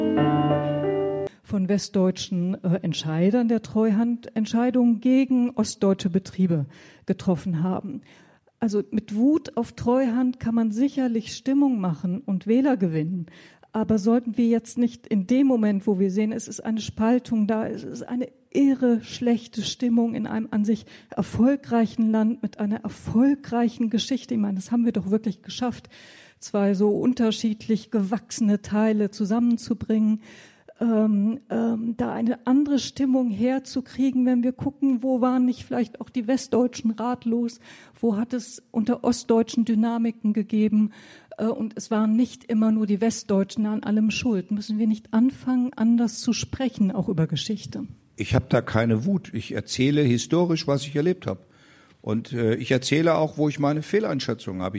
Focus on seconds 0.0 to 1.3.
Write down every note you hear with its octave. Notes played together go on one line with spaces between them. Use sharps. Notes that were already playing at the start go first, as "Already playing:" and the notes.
Already playing: A3 C4 D#4
D3
D4
G4